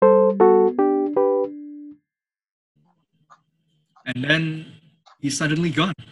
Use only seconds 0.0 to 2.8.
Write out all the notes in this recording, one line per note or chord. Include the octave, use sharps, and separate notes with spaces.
G3 A4 C5
B3 F#4 A4
D4 G4
D4 G4 B4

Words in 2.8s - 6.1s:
and then he's suddenly gone,